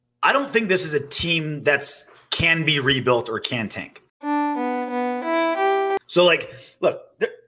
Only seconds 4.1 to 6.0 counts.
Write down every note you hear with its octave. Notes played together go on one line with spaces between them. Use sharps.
D4
B3
B3
E4
G4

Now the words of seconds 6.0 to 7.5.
So, like, look, there,